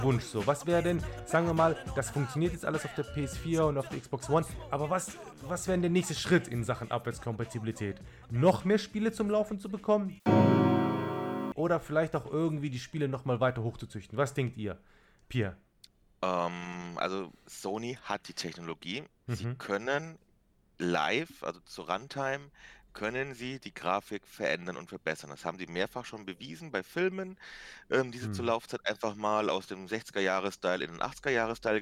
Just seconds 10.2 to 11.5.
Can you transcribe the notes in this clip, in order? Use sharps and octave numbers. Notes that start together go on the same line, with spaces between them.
G#2 C3 E3 F#3 D#4 E4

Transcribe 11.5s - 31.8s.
oder vielleicht auch irgendwie die Spiele nochmal weiter hochzuzüchten? Was denkt ihr? Pierre? Ähm, also Sony hat die Technologie. Sie mhm. können live, also zu Runtime, können sie die Grafik verändern und verbessern. Das haben sie mehrfach schon bewiesen bei Filmen, ähm, die sie zur mhm. Laufzeit einfach mal aus dem 60er-Jahres-Style in den 80er-Jahres-Style